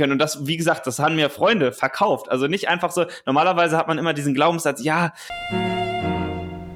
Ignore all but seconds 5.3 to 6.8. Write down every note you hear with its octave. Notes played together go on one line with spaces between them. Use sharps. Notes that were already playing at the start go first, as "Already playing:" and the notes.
Already playing: F5
A2 F#3
F2 D#3 F#3